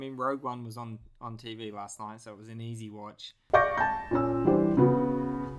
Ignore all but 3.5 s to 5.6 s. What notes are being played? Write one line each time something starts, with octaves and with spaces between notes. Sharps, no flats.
D5 F5 C#6 D6 G6 A#6
A5 G6
A#2 C#4 E6
E3 G3 D4 E4 G4 C5
C#3 B3 F#4